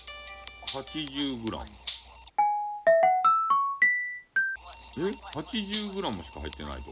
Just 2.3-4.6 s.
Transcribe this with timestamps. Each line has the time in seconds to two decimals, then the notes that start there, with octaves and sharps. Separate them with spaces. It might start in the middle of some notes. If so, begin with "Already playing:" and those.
2.38 G#5
2.87 E5
3.03 F#5
3.25 E6
3.50 C#6
3.82 B6
4.36 G6